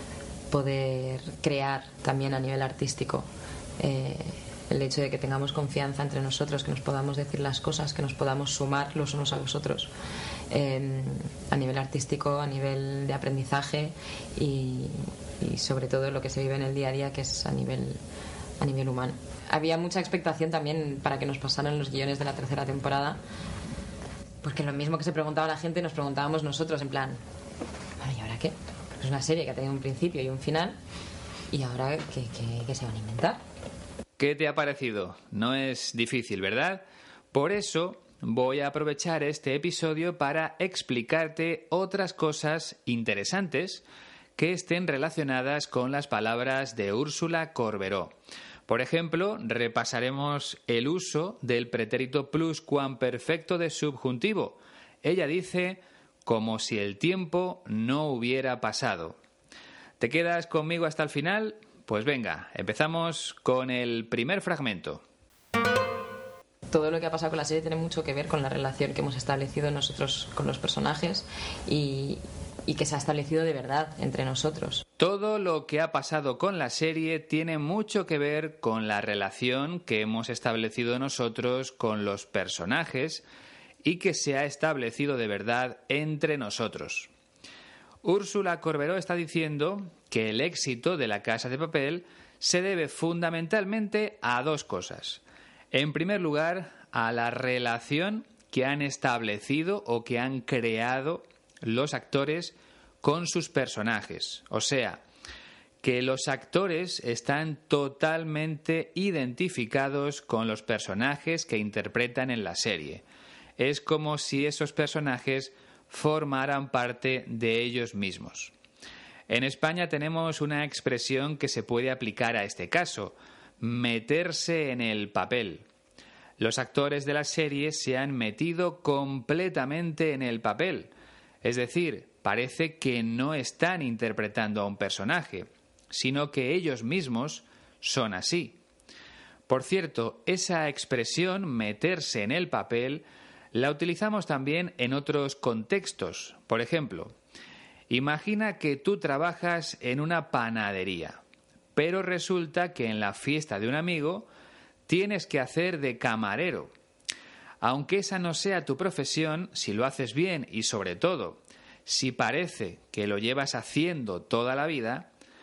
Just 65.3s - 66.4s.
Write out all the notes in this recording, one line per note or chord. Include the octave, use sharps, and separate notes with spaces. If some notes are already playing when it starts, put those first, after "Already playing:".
A#3
B3
C5